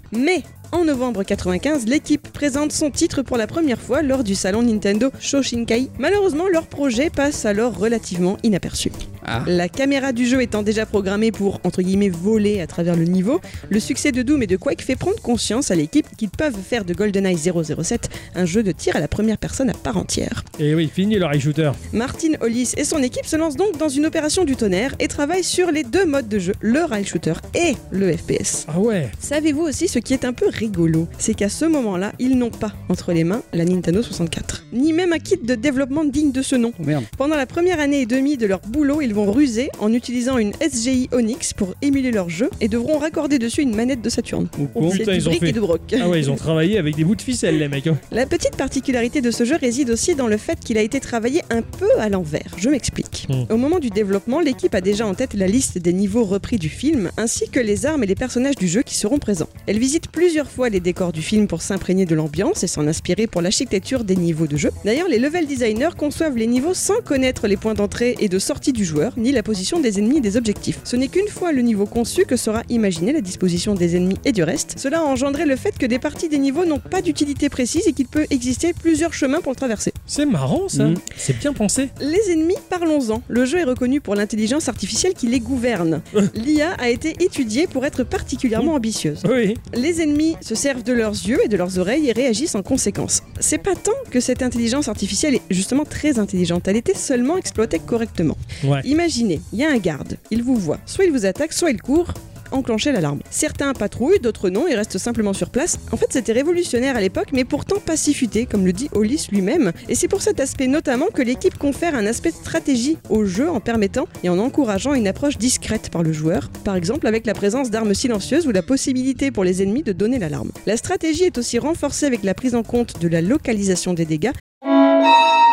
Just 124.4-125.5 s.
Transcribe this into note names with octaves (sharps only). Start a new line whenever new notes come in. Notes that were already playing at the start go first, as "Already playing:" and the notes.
C#4 E4
A#5 E6